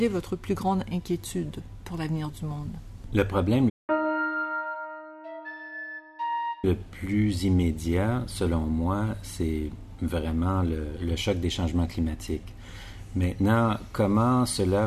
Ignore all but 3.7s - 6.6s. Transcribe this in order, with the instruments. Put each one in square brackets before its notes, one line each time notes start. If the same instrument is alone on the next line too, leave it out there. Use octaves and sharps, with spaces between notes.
[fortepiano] D#4 [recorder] F6
[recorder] E5
A6
A#5